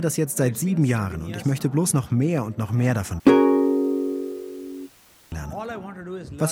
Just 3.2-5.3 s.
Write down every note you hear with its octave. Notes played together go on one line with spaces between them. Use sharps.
C#4 F#4 G#4 A#4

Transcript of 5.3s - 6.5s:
lernen. Was